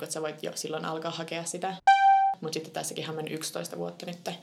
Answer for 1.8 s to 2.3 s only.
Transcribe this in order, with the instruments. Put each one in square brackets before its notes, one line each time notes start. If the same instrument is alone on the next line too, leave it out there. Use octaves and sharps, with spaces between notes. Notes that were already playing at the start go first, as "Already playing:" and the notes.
[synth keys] G5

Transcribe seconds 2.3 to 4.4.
Mutta sitten tässäkin on mennyt 11 vuotta nyt.